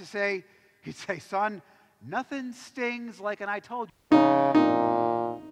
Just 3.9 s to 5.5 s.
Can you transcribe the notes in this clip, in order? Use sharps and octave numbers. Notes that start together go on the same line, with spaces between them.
C#3 D#4
A#2 D#4